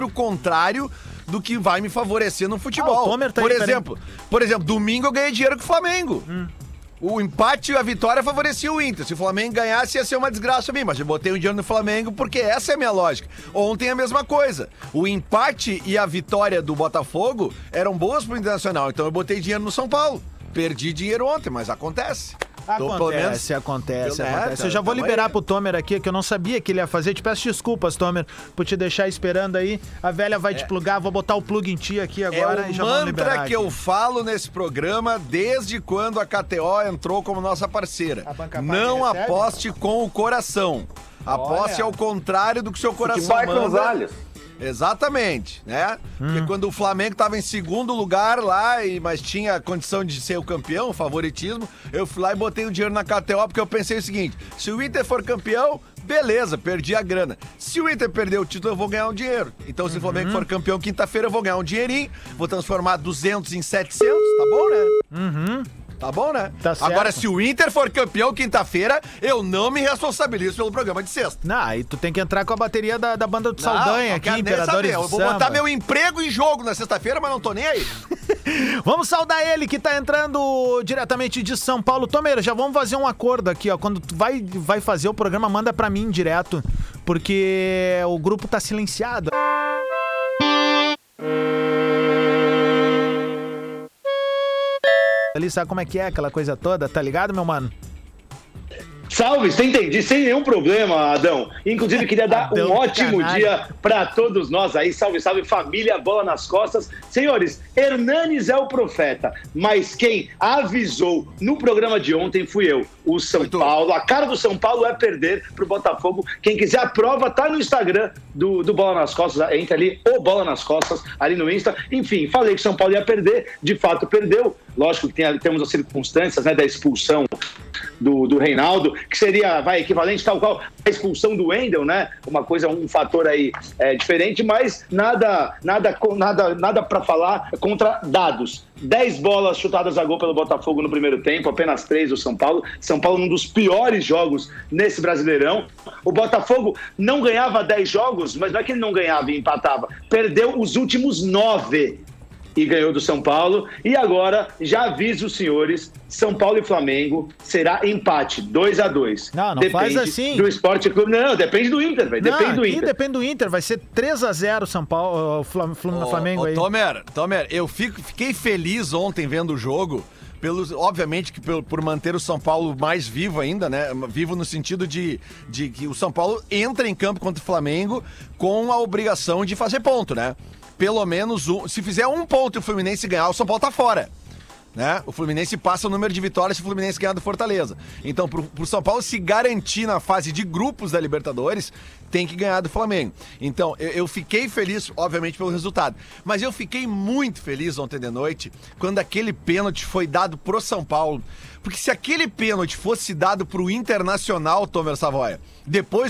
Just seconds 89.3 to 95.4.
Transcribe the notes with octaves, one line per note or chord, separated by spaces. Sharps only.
D4 C5
E5
D4 G4
D#3 C4
C#5
C#5 E5 A6